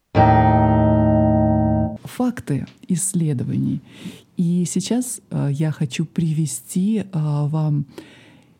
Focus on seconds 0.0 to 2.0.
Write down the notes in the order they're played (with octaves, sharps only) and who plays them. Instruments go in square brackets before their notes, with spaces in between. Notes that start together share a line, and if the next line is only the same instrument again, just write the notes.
[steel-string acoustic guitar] D#2 A2 D#4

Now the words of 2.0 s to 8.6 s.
факты исследований. И сейчас э, я хочу привести э, вам